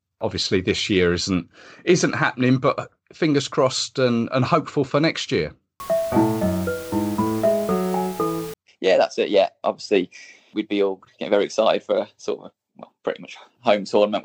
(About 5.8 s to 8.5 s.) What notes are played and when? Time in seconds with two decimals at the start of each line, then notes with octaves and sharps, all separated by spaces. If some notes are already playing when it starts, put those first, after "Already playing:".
Already playing: C#6
5.90 E5
6.12 B2
6.16 A2 E4
6.41 F#2 D#5
6.67 B4
6.92 G#2 E4
7.18 A2 B5
7.43 G#3 E5
7.69 F#3 A4
7.94 G#5
8.19 E3 A4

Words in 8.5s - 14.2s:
Yeah, that's it. Yeah, obviously we'd be all getting very excited for a sort of well, pretty much home tournament